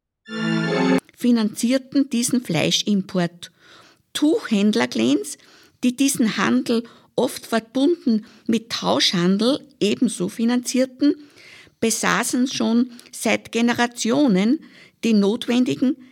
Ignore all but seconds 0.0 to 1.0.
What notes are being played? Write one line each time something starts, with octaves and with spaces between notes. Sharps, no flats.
E3 A3 F6 A6
F#3 C4 G#4 A5 C#7